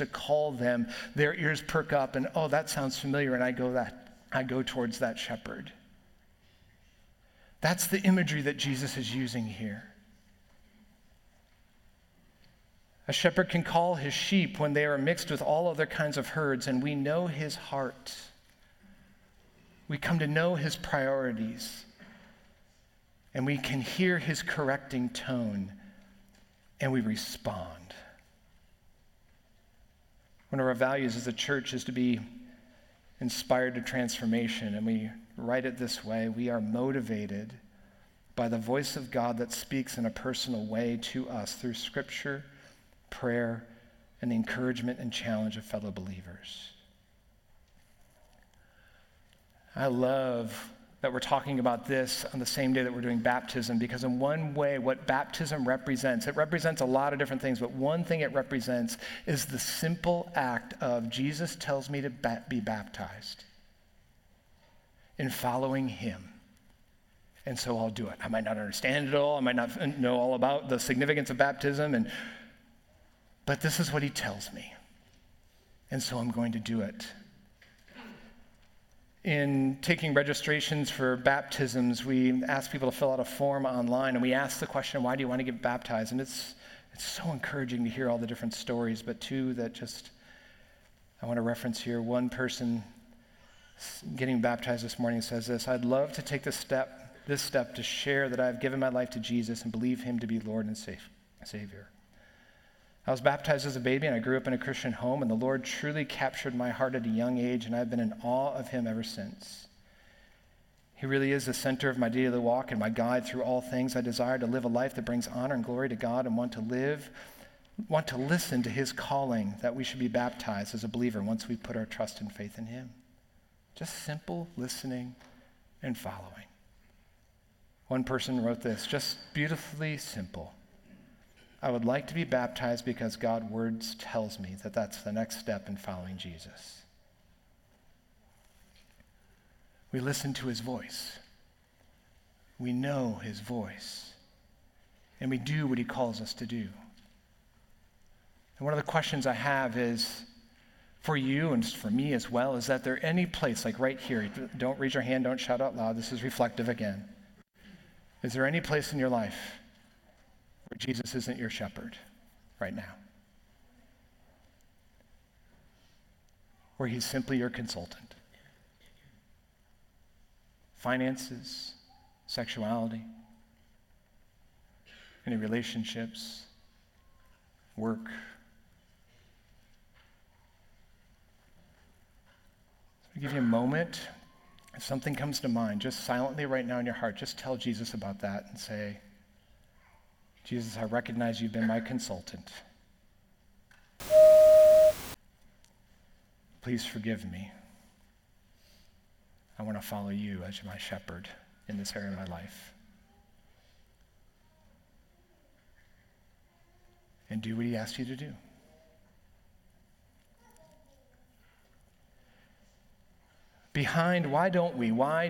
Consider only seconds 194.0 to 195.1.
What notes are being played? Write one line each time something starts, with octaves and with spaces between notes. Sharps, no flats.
D#5